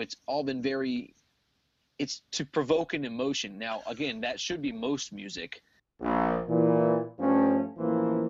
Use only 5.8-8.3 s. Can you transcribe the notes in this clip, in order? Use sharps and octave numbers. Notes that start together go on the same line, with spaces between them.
A#1
A#2 E3
G2 F3 A3 C#4
A1 E3 F3 A#3 E4 C5